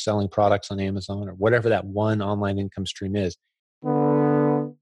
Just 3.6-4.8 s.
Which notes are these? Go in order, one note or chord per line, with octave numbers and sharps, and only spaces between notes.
D3 B3